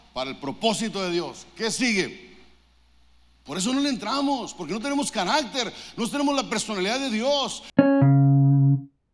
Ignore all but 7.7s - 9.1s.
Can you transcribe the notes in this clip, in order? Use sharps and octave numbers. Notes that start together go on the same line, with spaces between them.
C#4
C#3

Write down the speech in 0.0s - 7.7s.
para el propósito de Dios. ¿Qué sigue? Por eso no le entramos, porque no tenemos carácter, no tenemos la personalidad de Dios.